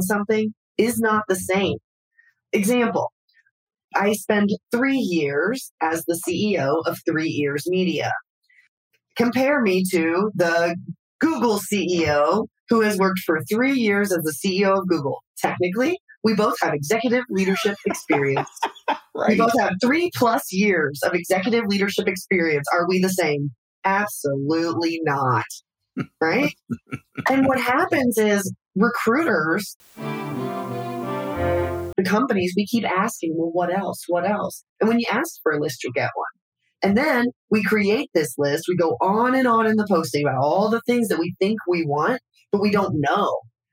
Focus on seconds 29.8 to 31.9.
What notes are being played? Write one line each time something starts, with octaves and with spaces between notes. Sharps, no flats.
D3 A3 E4 G4
C3 G3 B3 F4
B2 B3 F4
C3 G3 D4
F2 C3 F3